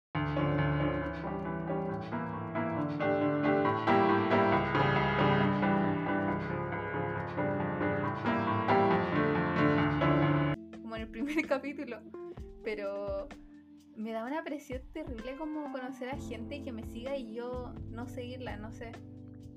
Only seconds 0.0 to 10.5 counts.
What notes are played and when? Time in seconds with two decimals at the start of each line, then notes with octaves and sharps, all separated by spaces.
0.15 D2
0.37 D3 F3 C#4
0.58 D2
0.80 D3 F3 C#4
1.01 E3
1.23 G3 C#4 G4
1.45 E3
1.67 G3 C#4 G4
1.89 A2
2.12 E3 A#3 E4
2.33 A2
2.55 E3 A#3 E4
2.77 D3
3.00 A3 D4 G4
3.21 D3
3.43 A3 D4 G4
3.65 A2
3.87 G3 A#3 E4 G4
4.09 A2
4.30 G3 A#3 E4 G4
4.52 C#2
4.75 C#3 G3
4.96 C#2
5.19 C#3 G3
5.40 G2
5.62 E3 G3 D4 G4
5.84 G2
6.06 E3 G3 D4 G4
6.28 C#2
6.50 C#3 F3
6.72 C#2
6.94 C#3 F3
7.15 F2
7.37 C#3 G3 D4
7.60 F2
7.81 C#3 G3 D4
8.03 A2
8.25 G3 A#3 E4 G4
8.47 A2
8.68 G3 A#3 E4 G4
8.91 F2
9.12 D3 A3
9.35 F2
9.56 D3 A3
9.78 D2
10.01 D3 F3 C#4 E4
10.22 D2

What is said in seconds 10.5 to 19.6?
como en el primer capítulo, pero me da una presión terrible como conocer a gente y que me siga y yo no seguirla, no sé.